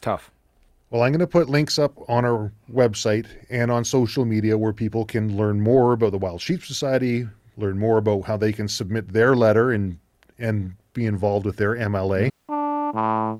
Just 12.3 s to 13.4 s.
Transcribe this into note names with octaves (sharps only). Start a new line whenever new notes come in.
D4
A2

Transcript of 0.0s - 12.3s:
tough. Well, I'm going to put links up on our website and on social media where people can learn more about the Wild Sheep Society, learn more about how they can submit their letter and and be involved with their MLA.